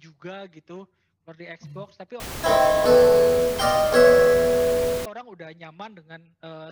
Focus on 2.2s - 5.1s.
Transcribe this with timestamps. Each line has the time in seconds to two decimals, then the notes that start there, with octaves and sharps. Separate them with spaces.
2.44 D#3 C4 E4
2.84 E2 A4
3.59 D5 D#5 F5 G5 C6
3.93 E2 C#5 E5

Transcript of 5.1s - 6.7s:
orang udah nyaman dengan eh,